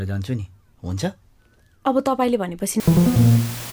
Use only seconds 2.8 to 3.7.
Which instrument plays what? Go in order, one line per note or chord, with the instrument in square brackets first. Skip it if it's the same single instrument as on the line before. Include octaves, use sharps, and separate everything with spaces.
[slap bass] E3
F3
B3
A#2